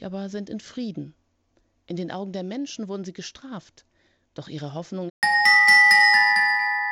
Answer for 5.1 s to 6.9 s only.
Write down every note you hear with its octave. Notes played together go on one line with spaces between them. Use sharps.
G#5 A#6
D#6 B6
G#5 B6
G#5 A#6
B5 A6
G#5 A6
G#5